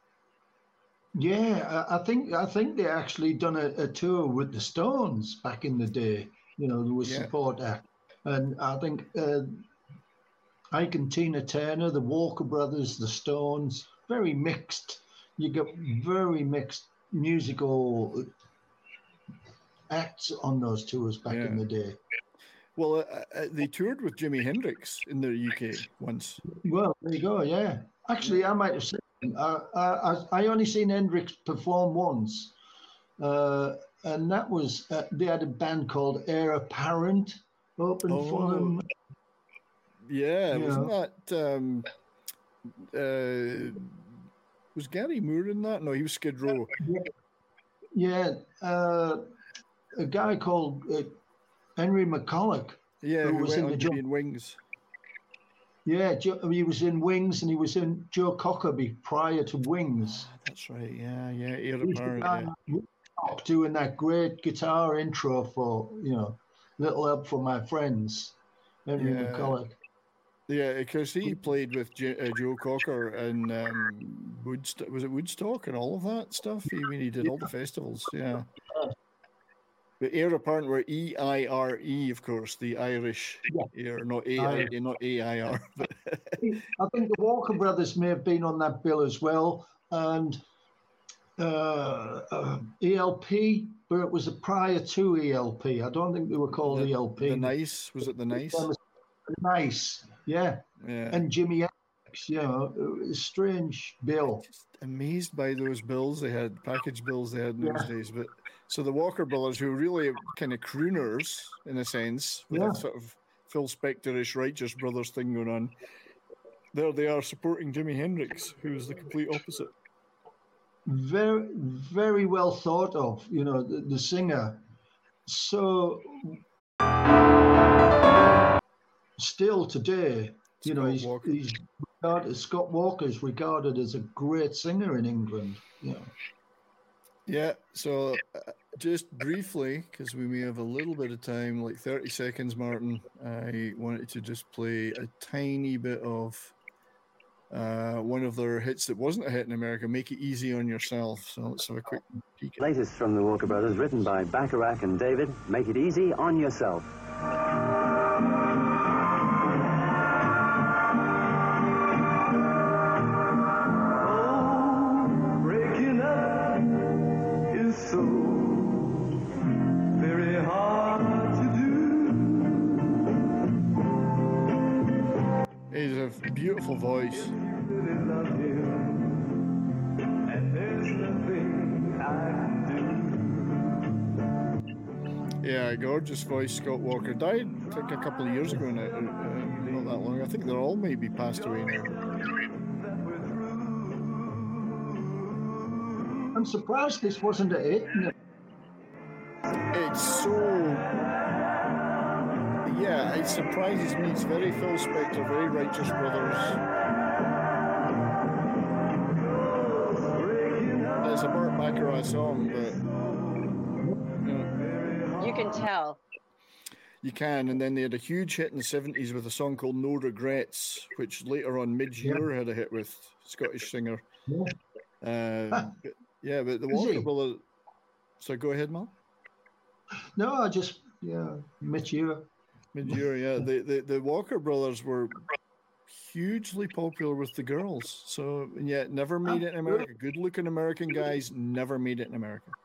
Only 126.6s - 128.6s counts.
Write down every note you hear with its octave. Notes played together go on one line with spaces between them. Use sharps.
E1 D6
D2 D3 A3 E4
E1
D2 D3 A3 E4
G1 E5
D5
F#2 C#3 C#5
G4
G1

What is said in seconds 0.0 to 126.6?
Yeah, I think I think they actually done a, a tour with the Stones back in the day. You know, there was Yeah. support act, and I think uh, Ike and Tina Turner, the Walker Brothers, the Stones, very mixed. You get very mixed musical acts on those tours back in the day. Well, uh, uh, they toured with Jimi Hendrix in the UK once. Well, there you go. Yeah, actually, I might have seen. Uh, I, I only seen Hendrix perform once, uh, and that was uh, they had a band called Eire Apparent open for them. Yeah, Yeah. wasn't that um, uh, was Gary Moore in that? No, he was Skid Row. Yeah, uh, a guy called uh, Henry McCullough. Yeah, who who was in the Joe, in Wings. yeah, Joe, he was in Wings, and he was in Joe Cockerby prior to Wings. That's right. Yeah, yeah, He's the Apparent. guy Yeah. doing that great guitar intro for you know, little help for my friends, Henry Yeah. McCullough. Yeah, because he played with J- uh, Joe Cocker and um, Woodstock. Was it Woodstock and all of that stuff? I mean, he did all the festivals. Yeah. The Eire Apparent were E I R E, of course, the Irish air, not A I, not A I R. But I think the Walker brothers may have been on that bill as well, and uh, uh, ELP, but it was a prior to ELP. I don't think they were called the, ELP. the Nice was it the Nice? Nice, yeah. Yeah. And Jimi Hendrix, you know, it was a strange bill. amazed by those bills they had, package bills they had in those days. But so the Walker Brothers, who were really kind of crooners in a sense, with Yeah. sort of Phil Spectorish Righteous Brothers thing going on, there they are supporting Jimi Hendrix, who is the complete opposite. Very, very well thought of, you know, the, the singer. So,